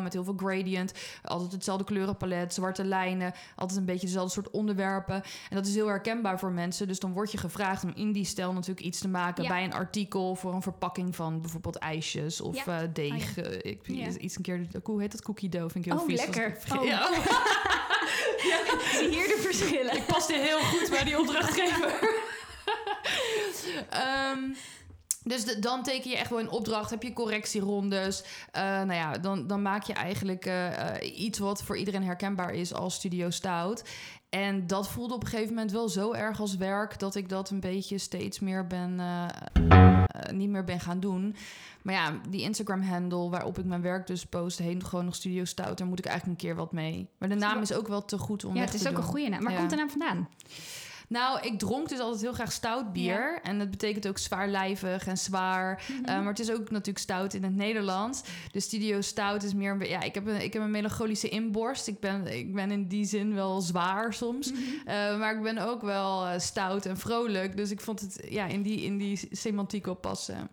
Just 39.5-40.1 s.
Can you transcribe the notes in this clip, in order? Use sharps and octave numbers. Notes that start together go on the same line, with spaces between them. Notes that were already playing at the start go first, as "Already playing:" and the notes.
E2
F#2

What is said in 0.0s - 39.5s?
met heel veel gradient. Altijd hetzelfde kleurenpalet, zwarte lijnen. Altijd een beetje dezelfde soort onderwerpen. En dat is heel herkenbaar voor mensen. Dus dan word je gevraagd om in die stijl natuurlijk iets te maken... Ja. bij een artikel voor een verpakking van bijvoorbeeld of Ja. eh, deeg. Oh, ja. Eh, ik, Ja. Iets een keer, hoe heet dat? Cookie dough vind ik heel Oh, vies. ik lekker. vergeet. Oh. Ja. Zie hier de verschillen. Ik paste heel goed bij die opdrachtgever. Ehm, dus de- dan teken je echt wel een opdracht, heb je correctierondes. Eh nou ja, dan, dan maak je eigenlijk iets wat voor iedereen herkenbaar is als Studio Stout. En dat voelde op een gegeven moment wel zo erg als werk dat ik dat een beetje steeds meer ben, eh,